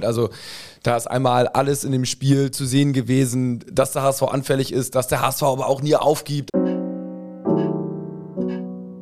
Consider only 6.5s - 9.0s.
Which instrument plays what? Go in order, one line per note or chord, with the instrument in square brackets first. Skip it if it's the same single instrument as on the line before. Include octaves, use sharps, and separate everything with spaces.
[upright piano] F#3 C4 D#4
D#3 F#3 A3 E4 G4
F#3 B3 F#4